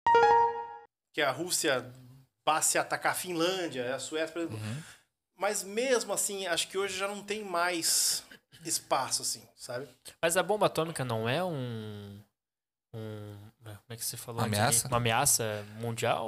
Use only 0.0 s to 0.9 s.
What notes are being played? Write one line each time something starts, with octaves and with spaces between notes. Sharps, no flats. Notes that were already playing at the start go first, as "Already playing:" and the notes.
A#5
A#4
G#5
A#5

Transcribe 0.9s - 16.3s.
que a Rússia passe a atacar a Finlândia, a Suécia, por exemplo. Mas mesmo assim, acho que hoje já não tem mais espaço, assim, sabe? Mas a bomba atômica não é um. um como é que você falou? Uma ameaça? Uma ameaça mundial?